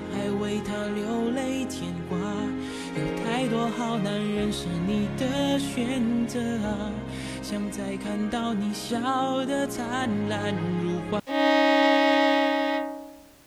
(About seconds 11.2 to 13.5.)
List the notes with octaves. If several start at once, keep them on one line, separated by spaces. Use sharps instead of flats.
C#4 D#4